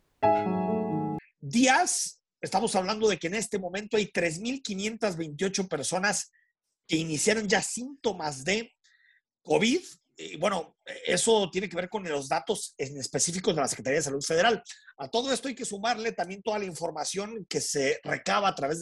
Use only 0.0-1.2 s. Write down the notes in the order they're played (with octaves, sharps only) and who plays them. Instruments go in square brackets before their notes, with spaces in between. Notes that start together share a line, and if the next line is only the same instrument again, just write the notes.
[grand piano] G#2 [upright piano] E5 G#5
[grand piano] F#3
A3
D#3